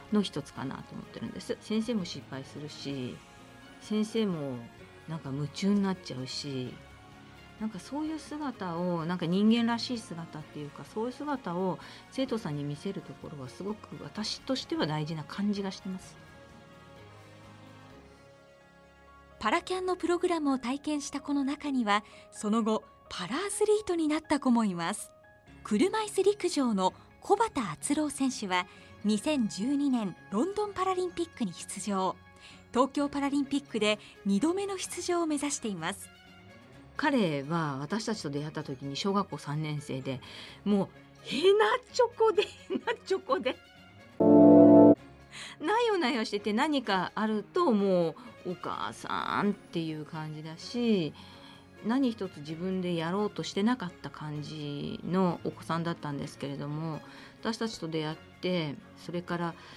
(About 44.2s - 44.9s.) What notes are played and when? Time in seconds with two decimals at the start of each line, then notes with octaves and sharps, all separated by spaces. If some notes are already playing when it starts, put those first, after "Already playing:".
Already playing: A2 F3 A3 D4
44.45 B4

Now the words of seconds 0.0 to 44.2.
の一つかなと思ってるんです。先生も失敗するし先生もなんか夢中になっちゃうしなんかそういう姿をなんか人間らしい姿っていうかそういう姿を生徒さんに見せるところはすごく私としては大事な感じがしてます。パラキャンのプログラムを体験した子の中にはその後パラアスリートになった子もいます。車椅子陸上の小畑敦郎選手は 2012年ロンドンパラリンピックに出場。東京パラリンピックで2度目の出場を目指しています。彼は私たちと出会った時に小学校3年生で もうヘナチョコでヘナチョコで